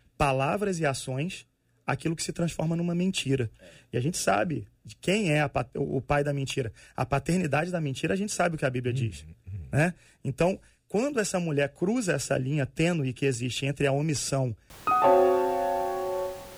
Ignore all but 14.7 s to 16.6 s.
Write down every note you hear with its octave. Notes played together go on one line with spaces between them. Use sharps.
F#5 D#6
C4 F#4 C#5 F5 G5 A5